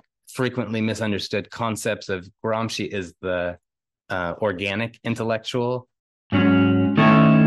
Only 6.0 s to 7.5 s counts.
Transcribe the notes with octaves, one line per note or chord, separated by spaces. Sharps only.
G#2 F#3 C#4
D#3 A3 C#4 E4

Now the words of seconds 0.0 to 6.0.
frequently misunderstood concepts of Gramsci is the uh, organic intellectual.